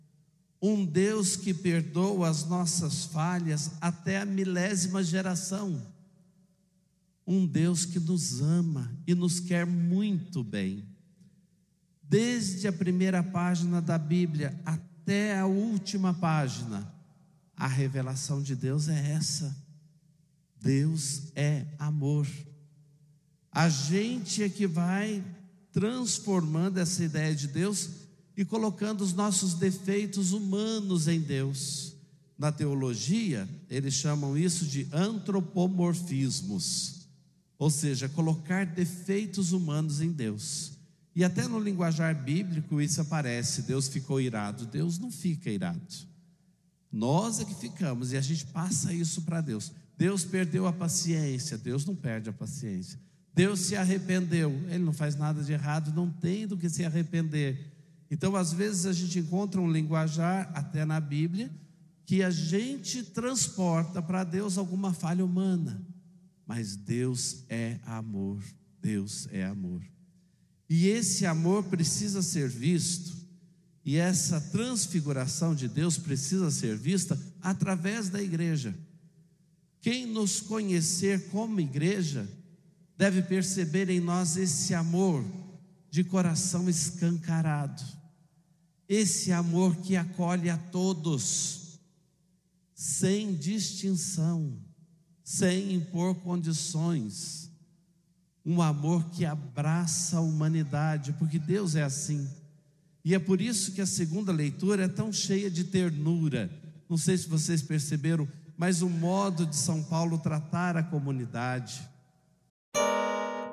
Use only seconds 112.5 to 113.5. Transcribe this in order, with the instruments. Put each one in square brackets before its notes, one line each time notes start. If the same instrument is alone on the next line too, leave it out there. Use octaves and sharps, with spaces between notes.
[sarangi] G#3 [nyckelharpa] B3 A#4 [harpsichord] D5